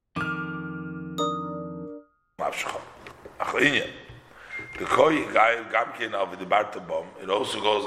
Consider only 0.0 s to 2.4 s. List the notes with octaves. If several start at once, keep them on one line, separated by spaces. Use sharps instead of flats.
F2 D#3 D6 F6
D4 A#4 D5 D#6